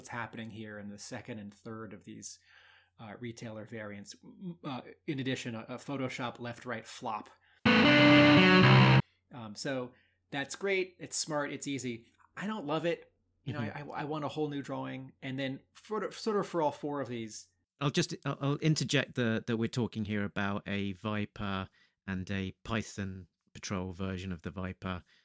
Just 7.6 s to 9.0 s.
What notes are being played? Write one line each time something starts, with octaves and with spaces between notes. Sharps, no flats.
A3 B3
C2 D4
F#3
C2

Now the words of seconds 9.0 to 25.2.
Um, so that's great. It's smart. It's easy. I don't love it. You know, mm-hmm. I, I want a whole new drawing, and then for, sort of for all four of these. I'll just I'll interject the, that we're talking here about a Viper and a Python Patrol version of the Viper,